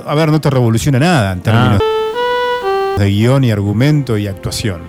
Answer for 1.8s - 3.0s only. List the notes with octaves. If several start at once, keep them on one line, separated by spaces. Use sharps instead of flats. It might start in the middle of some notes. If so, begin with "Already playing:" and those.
Already playing: A4
B4
G4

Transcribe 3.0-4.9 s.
de guion y argumento y actuación.